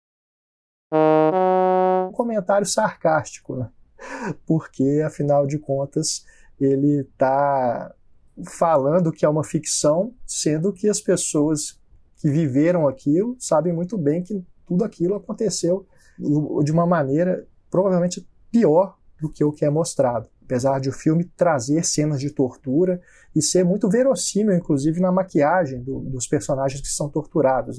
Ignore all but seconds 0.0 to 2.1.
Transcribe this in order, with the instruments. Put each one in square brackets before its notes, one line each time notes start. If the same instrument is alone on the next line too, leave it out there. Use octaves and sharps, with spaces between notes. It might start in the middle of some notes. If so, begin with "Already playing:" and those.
[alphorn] D#3
F#3